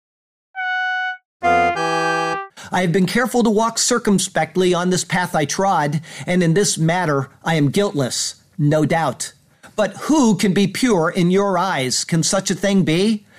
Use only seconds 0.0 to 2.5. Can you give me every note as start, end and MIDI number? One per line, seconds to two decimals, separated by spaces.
0.57 1.13 78
1.43 1.69 41
1.43 1.69 59
1.43 1.71 65
1.43 1.69 77
1.76 2.33 52
1.76 2.44 67
1.76 2.33 80
1.76 2.33 91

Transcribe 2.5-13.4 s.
I have been careful to walk circumspectly on this path I trod, and in this matter I am guiltless, no doubt. But who can be pure in your eyes? Can such a thing be?